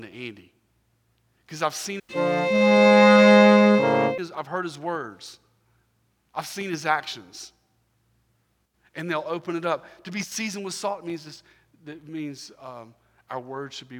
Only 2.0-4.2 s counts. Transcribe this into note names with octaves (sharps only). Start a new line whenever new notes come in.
D3 F3 C5
G#3
A2 C#3 A#3